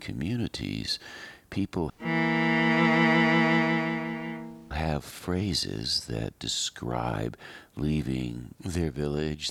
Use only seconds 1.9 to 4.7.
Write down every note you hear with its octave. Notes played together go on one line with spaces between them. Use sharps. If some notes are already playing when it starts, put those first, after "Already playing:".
E3 A#3